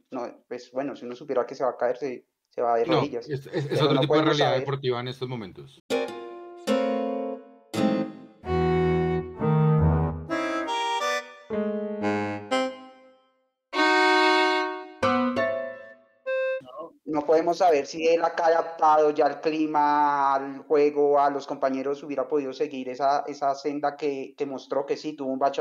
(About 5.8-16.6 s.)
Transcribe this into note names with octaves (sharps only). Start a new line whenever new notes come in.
C4 F#4 A#4 D5 G#5
F4
A3 C4 A#4 B4 C#5 F5
D#3 E3 F#3 G#3 A3 C4
E2 F#4
D#3 A3
E2
C4 C#4 D#4 E4
G4 A#4 A#5
B3 D5
G#3 A3
G#2
C4
D#4 F#4
B3 C5 D6 E6
C5 C#5 E5 A6
C5